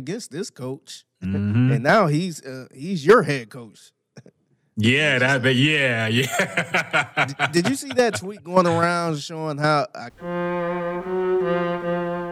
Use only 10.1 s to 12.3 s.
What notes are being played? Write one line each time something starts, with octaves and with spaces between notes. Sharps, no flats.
F3
F#3
F3
F3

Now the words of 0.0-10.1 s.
against this coach, Mhm. and now he's uh, he's your head coach. Yeah, that. But yeah, yeah. Did you see that tweet going around showing how I